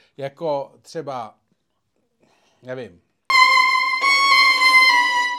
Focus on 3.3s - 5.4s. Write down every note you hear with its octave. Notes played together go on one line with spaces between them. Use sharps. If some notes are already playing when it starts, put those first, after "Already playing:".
Already playing: C6
C#6
C6
C6
B5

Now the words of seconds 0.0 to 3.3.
jako třeba, nevím,